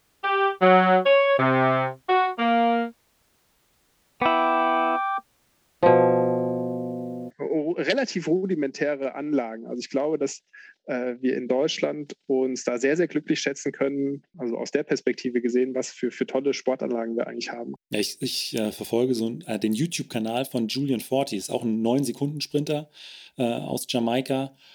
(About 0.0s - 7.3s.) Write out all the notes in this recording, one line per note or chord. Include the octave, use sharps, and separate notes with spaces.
G4
F#3
C#5
C3
F#4
A#3
B3 E4 G5 D6
B2 F3